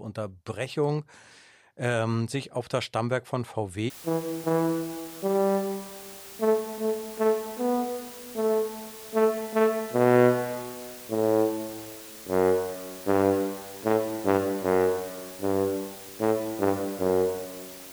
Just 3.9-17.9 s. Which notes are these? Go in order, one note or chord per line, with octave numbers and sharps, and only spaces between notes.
E3
E3
G3
A3
A3
A3
B3
A3
A3
A3
B2
A2
F#2
G2
A2
G2
F#2
G2
A2
G2
F#2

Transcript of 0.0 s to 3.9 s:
Unterbrechung ähm, sich auf das Stammwerk von VW